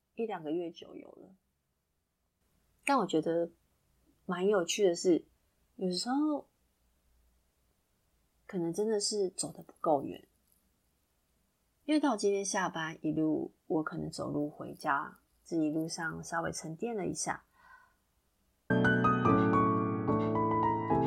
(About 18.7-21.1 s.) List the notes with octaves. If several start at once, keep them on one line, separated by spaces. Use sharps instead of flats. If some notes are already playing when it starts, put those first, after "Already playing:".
Already playing: B2 F#3 A3 D4 G6
F#6
D#6
A2 F#3 A3 C#4 D6
C#6
A2 E3 A3 D4 C#6
B5
B5
A#5
C3 E3 A3 G#5